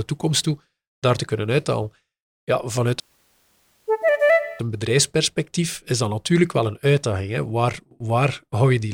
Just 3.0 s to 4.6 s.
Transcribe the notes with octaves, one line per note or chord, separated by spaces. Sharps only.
A4
E5
D5
D5
E5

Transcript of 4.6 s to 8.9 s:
een bedrijfsperspectief is dat natuurlijk wel een uitdaging. Hè. Waar, waar hou je die